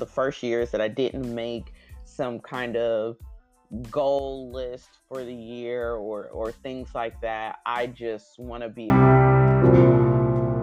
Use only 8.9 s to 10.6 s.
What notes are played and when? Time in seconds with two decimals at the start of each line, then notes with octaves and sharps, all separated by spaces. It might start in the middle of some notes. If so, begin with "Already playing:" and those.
Already playing: C2 C3 G3
9.61 C2 A#2 F3 C4